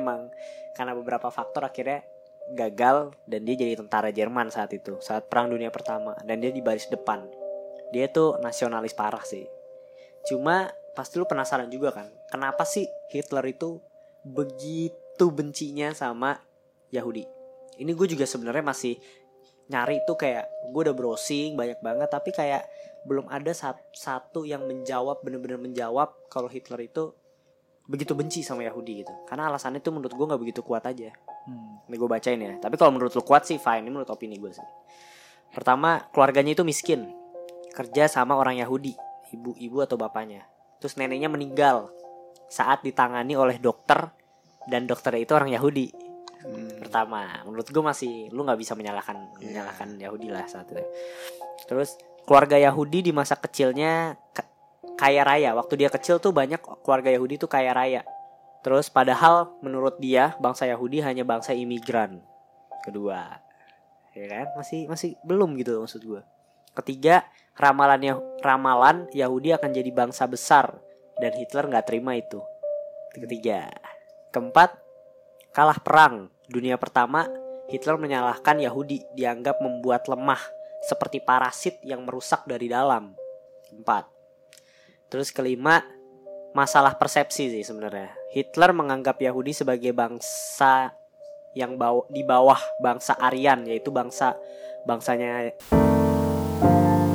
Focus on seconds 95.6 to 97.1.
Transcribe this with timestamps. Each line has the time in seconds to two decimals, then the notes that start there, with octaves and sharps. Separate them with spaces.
95.72 F2 D#3 A3 D#4 D5
96.62 G2 D3 F3 A#3 F5
96.84 A5